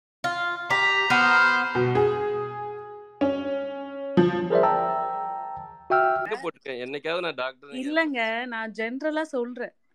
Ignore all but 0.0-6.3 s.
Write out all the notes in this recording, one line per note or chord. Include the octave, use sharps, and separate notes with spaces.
F4
G4 A#5 B6
B3 C5 F6
B2
G#4
C#4
F3
G#4 A#4 C5 D5 E5
G5 A5 A#5 E6
F#4 E5 G5 E6 F6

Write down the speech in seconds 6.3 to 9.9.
டாக்டர் இல்லங்க நான் ஜென்ரலா சொல்றேன்.